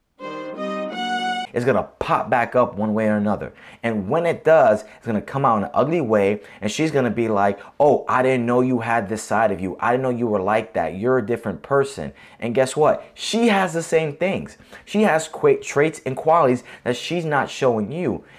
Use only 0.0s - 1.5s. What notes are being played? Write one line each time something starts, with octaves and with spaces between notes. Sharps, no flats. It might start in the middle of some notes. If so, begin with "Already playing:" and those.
D#3 G3 D4 C5
G3 C4 D#4 D#5
F#3 A#3 D4 F#5